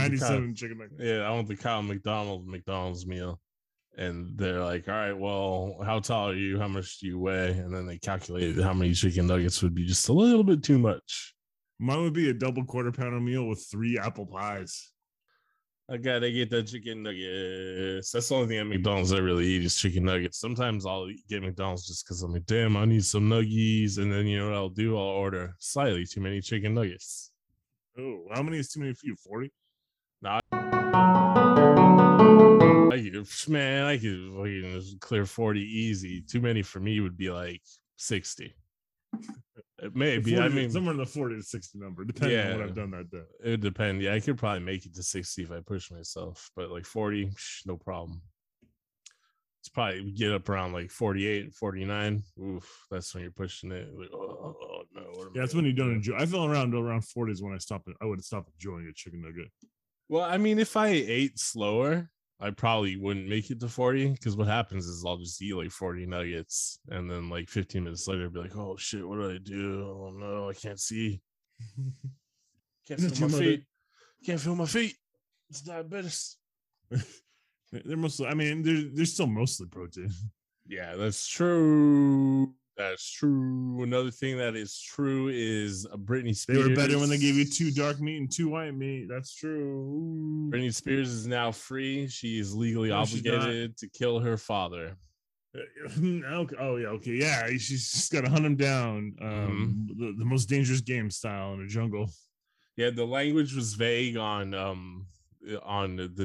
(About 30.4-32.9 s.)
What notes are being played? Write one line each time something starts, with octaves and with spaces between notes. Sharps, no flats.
F#4
F#4
F#3
C#4
B3
D3
F#3
B3
A3
A3
E3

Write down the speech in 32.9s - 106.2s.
I could, man, I could fucking clear 40 easy. Too many for me would be like 60. It Maybe. I mean, somewhere in the forty to sixty number, depending on what I've done that day. it would depend. Yeah, I could probably make it to 60 if I push myself, but like 40, psh, no problem. It's probably get up around like 48, 49. Oof, that's when you're pushing it. Like, oh, oh, oh no. Yeah, that's when you don't enjoy. I feel around around forty is when I stop. I would stop enjoying a chicken nugget. Well, I mean, if I ate slower, I probably wouldn't make it to 40 because what happens is I'll just eat like 40 nuggets and then like 15 minutes later, I'll be like, oh shit, what do I do? Oh no, I can't see. Can't feel my feet. Can't feel my feet. It's diabetes. They're mostly. I mean, they're they're still mostly protein. Yeah, that's true. That's true. Another thing that is true is uh, Britney They Spears. were better when they gave you two dark meat and two white meat. That's true. Britney Spears is now free. She is legally No, obligated to kill her father. okay. Oh yeah, okay, yeah. She's just got to hunt him down. Um, Mm-hmm. the, the most dangerous game style in a jungle. Yeah, the language was vague on um on the- the